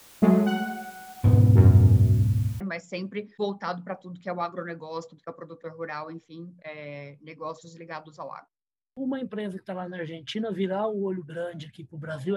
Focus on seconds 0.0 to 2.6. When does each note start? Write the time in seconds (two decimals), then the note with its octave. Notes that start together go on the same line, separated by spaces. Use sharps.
0.22 F#3 G#3 A3
0.46 F#5
1.24 D2 G#2 B2
1.56 F#2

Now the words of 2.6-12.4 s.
Mas sempre voltado para tudo que é o agronegócio, tudo que é o produtor rural, enfim, é, negócios ligados ao agro uma empresa que está lá na Argentina virar o olho grande aqui para o Brasil